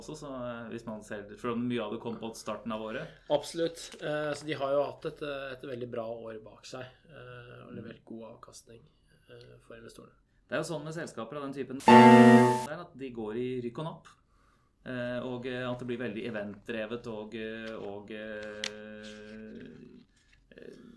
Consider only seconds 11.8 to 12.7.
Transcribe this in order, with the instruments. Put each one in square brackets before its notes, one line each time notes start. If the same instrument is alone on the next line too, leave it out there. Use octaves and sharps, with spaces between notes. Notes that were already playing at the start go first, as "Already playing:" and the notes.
[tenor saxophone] B2 [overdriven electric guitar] A#3 [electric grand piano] A5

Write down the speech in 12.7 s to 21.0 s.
der at de går i rykk og napp. Eh, Og eh, at det blir veldig eventdrevet og, eh, og